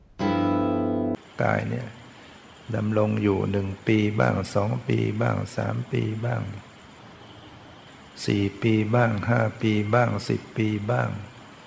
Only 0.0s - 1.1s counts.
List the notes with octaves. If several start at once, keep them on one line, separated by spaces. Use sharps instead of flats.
G2 F3 B3 E4 A4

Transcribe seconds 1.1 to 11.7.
กายเนี่ยดำรงอยู่หนึ่งปีบ้างสองปีบ้างสามปีบ้างสี่ปีบ้างห้าปีบ้างสิบปีบ้าง